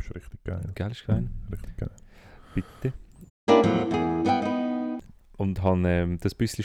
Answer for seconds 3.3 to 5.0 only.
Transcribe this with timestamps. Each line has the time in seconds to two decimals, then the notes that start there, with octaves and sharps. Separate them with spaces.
3.48 A#3 C#4 D4 E4 G4 A#4
3.63 E2 A2 F3 F#3
3.91 E2 G#4
4.25 G3 B3 A4 E5 G5
4.42 B3 D#4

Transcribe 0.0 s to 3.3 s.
ist richtig geil. Gell, ist geil? Richtig geil. Bitte.